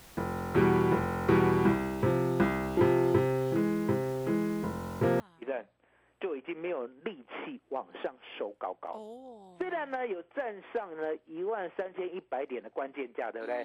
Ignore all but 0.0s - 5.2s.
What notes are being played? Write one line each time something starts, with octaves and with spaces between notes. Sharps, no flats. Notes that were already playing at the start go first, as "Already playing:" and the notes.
F1
E2 B2 G3
F1
E2 B2 G3
C2
C3 F3
C2
C3 F3
C3
E3 G#3
C3
E3 G#3
F1
C3 F3 A#3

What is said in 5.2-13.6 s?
一阵就已经没有力气往上收高高哦。虽然呢有站上了一万三千一百点的关键价，对不对？